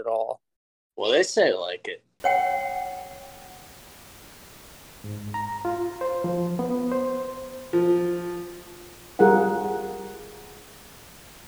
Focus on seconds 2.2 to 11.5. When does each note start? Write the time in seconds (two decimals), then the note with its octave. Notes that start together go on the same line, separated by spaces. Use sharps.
2.24 C#5 F#5 G5
5.04 G#2
5.34 A#5
5.65 F4
6.01 C5
6.24 F3
6.59 B3
6.92 C5
7.73 F3
9.19 G3 F4 G#4 A#4 F#5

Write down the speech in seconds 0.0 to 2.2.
at all. Well, they say like it.